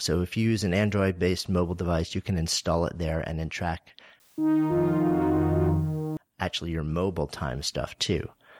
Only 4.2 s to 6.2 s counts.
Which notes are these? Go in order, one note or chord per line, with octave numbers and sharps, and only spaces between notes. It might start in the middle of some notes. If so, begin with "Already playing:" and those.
D#3 D#4
F2 F4
F2 F#4
D#3
D#3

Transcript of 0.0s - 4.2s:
So if you use an Android based mobile device, you can install it there and then track